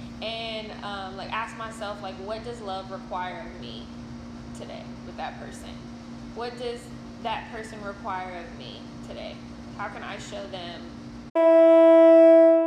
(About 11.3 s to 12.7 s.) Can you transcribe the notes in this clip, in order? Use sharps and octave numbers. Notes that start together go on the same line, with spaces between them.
E4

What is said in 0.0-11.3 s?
day, and um, like ask myself like, what does love require of me today with that person? What does that person require of me today? How can I show them